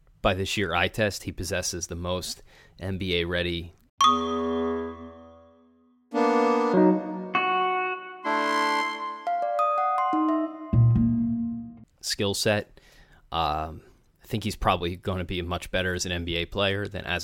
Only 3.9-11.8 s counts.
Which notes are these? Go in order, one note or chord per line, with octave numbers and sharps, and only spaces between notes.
E2 C#6 D#6
A#3 B3 D4
F#3 D#4
F#4
A3 D4 E4 C6
F5
D5
D#6
F#5
C6
D#4
E5
A#2
A#3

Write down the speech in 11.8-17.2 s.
skill set. Um, I think he's probably going to be much better as an NBA player than as